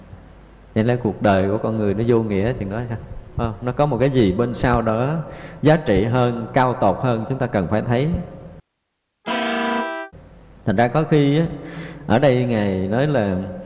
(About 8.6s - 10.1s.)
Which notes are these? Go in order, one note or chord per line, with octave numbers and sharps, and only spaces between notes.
A#3 E4 G4 B4